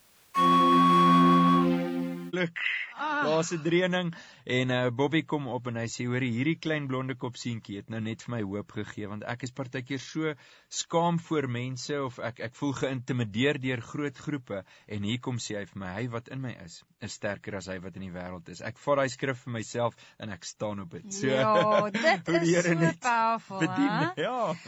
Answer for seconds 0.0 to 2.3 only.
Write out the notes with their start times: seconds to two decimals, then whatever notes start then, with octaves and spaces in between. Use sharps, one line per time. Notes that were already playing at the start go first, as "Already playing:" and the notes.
0.35 F3 C4 C#6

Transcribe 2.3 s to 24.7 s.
lig. Ah. Daar's 'n dreuning en uh, Bobby kom op en hy sê hoor hierdie klein blonde kop seentjie het nou net vir my hoop gegee want ek is partykeer so skaam voor mense of ek ek voel geïntimideer deur groot groepe en hier kom sê hy vir my hy wat in my is is sterker as hy wat in die wêreld is. Ek vat daai skrif vir myself en ek staan op dit. So Ja, dit is so powerful. Bedien, ja.